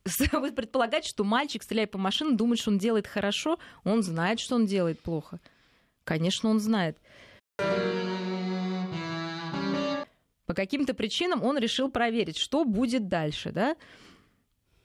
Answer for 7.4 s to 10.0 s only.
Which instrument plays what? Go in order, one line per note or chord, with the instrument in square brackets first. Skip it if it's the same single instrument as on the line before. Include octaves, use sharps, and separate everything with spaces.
[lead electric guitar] E3 [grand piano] G3
[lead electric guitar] F#3 [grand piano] A#3
[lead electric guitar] E3
[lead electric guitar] G3 [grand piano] C#4
[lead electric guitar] C#4 [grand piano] D4